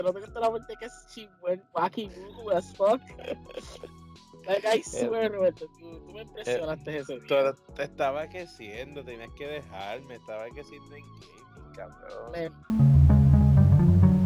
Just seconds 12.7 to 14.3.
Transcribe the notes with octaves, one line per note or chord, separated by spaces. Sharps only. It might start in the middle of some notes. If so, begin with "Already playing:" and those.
Already playing: A3
C#3
D#2
C#3 G#3
D#2
G#3
C#3
F#2 G3
D3
F3
F#2
D3 F#3